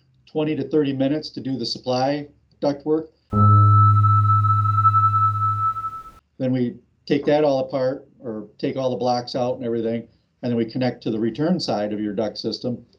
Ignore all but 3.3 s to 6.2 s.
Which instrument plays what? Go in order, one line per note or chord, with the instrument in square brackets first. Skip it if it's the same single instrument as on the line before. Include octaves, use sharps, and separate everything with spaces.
[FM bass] G#2 [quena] E6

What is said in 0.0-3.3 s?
20 to 30 minutes to do the supply duct work.